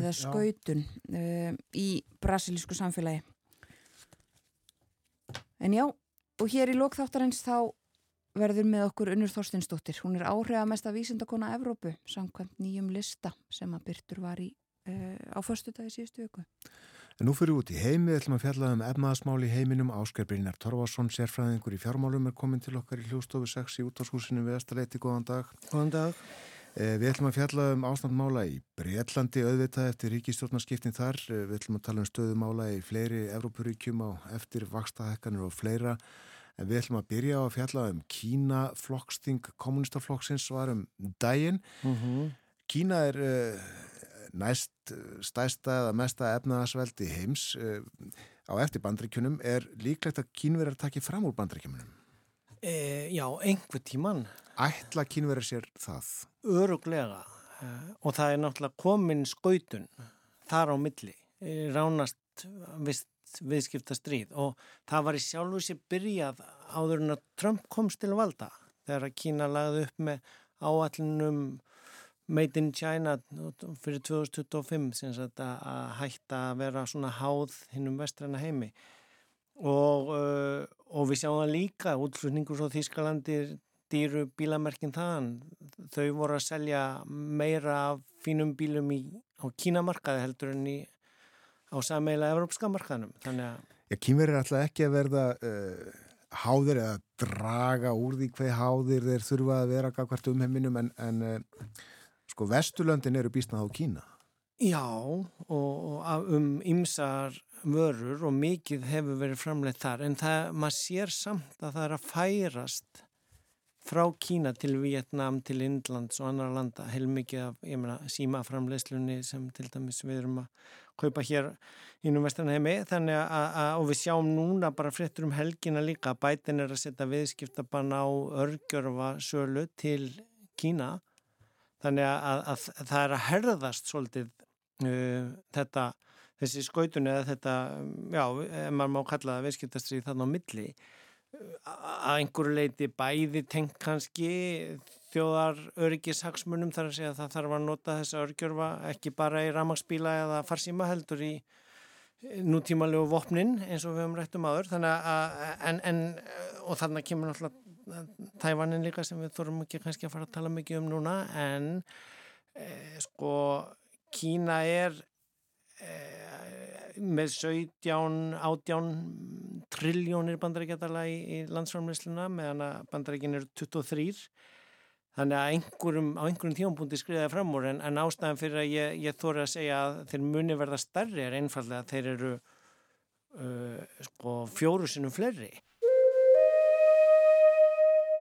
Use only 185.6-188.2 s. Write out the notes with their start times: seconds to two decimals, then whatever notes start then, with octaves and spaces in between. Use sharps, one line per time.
185.82 A#4
185.88 C5
186.11 C5
186.34 D#5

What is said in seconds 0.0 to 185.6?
eða skautun uh, í brasilísku samfélagi en já og hér í lókþáttarins þá verður með okkur Unnur Þorstinsdóttir hún er áhrifamesta vísindakona Evrópu samkvæmt nýjum lista sem að byrtur var í á förstu dagi síðustu viku En nú fyrir út í heimi, ætlum að fjalla um efnaðasmál í heiminum. Ásker Brynjar Torfarsson, sérfræðingur í fjármálum, er komin til okkar í hljóstofu 6 í útvarshúsinu við Östaleiti. Góðan dag. Góðan dag. Eh, Við ætlum að fjalla um ástandmála í Breitlandi auðvitað eftir ríkistjórnarskiptin þar. Eh, Við ætlum að tala um stöðumála í fleiri Evrópuríkjum á eftir vakstahekkanir og fleira. En við ætlum að byrja á að fjalla um Kína flokksting kommunistaflokksins var um daginn. Mm Kína er uh, næst eh, stæsta eða mesta efnaðasveldi heims uh, á eftir bandrykjunum. Er líklegt að Kínverjar taki fram úr bandrykjunum? E, já, einhver tíman, Ætla Kínverjar sér það? öruglega og það er náttúrulega komin skautun þar á milli, ránast viðskipta stríð og það var í sjálfu sér byrjað áður en að Trump komst til valda þegar að Kína lagði upp með áallunum Made in China fyrir 2025 sem sagt að hætta að vera svona háð hinnum vestræna heimi. Og, uh, og við sjáum það líka útflutningur svo Þískalandi dýru bílamerkin þaðan. Þau voru að selja meira af fínum bílum í, á kínamarkaði heldur en í á sameila evrópska markaðnum. Að Já, Kínverjar ætla ekki að verða uh, háðir eða draga úr því hvað háðir þeir þurfa að vera gagvart um heiminum en, en uh, sko Vesturlöndin eru býstnað á Kína. Já, og, og um ymsar vörur og mikið hefur verið framleitt þar en það, maður sér samt að það er að færast frá Kína til Vietnam, til Indlands og annar landa, heilmikið af, meina, símaframleislunni sem til dæmis við erum að kaupa hér innum vestan heimi, þannig að, og við sjáum núna bara fréttur um helgina líka, bætin er að setja viðskiptabann á örgjörfa sölu til Kína þannig að, að, að það er að herðast svolítið uh, þetta, þessi skautun eða þetta, um, já, ef maður má kalla það viðskiptastrið þarna á milli uh, að einhverju leiti bæði tengt kannski þjóðar öryggishagsmunum þar að segja að það þarf að nota þessa örgjörfa ekki bara í ramagsbíla eða farsíma heldur í nútímalegu vopnin eins og við höfum rætt um áður. Þannig að en, en, og þannig kemur náttúrulega Tævanin líka sem við þurfum ekki kannski að fara að tala mikið um núna en e, sko Kína er e, með 17 18 triljónir bandarækjadala í, í landsframleysluna meðan að bandarækin eru 23 þannig að einhverjum, á einhverjum tímapunkti skriðaði fram úr en, en ástæðan fyrir að ég, ég þóri að segja að þeir muni verða starri er einfallega að þeir eru uh, sko fjóru sinnum fleiri